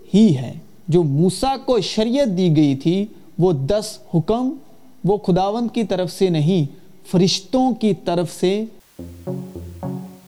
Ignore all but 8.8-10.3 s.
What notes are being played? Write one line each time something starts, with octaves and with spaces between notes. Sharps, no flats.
F2
C#3 F#3
F2
C#3 F#3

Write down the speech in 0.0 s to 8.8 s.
ہی ہے۔ جو موسیٰ کو شریعت دی گئی تھی، وہ دس حکم وہ خداوند کی طرف سے نہیں، فرشتوں کی طرف سے